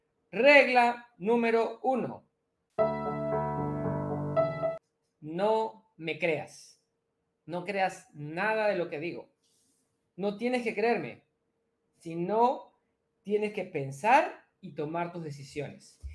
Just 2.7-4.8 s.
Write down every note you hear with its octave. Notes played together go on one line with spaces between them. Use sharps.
D2 E5
D3
D2
G1
G1
D3
E1 E5
E5